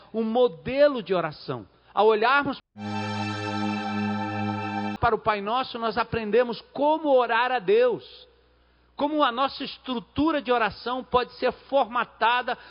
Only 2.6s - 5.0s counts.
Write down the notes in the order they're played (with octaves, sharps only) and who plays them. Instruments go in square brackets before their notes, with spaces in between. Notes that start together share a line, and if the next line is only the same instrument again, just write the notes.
[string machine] G#2 G5 A5 E6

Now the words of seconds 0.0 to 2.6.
um modelo de oração. Ao olharmos